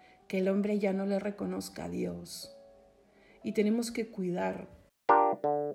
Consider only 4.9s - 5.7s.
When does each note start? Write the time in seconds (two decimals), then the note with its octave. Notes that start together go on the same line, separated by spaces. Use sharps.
5.09 D4 F4 G4 A#4
5.44 D3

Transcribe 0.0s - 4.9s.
que el hombre ya no le reconozca a Dios. Y tenemos que cuidar